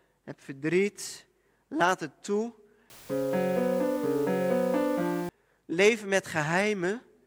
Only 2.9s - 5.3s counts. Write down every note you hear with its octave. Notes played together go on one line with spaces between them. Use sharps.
C#3 C5
F#3
B3
D4
B4
C#3 A#4
A4
F#3 B4
C5
B3
D4
F3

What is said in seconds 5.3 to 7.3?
Leven met geheimen